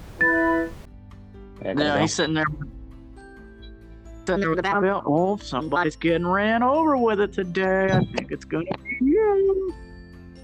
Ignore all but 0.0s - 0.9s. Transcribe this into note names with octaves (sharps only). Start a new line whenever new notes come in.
E4 B4 A6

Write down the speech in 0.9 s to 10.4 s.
There we Yeah, go. he's sitting there. Sitting there with that belt. Oh, somebody's getting ran over with it today. I think it's gonna be you.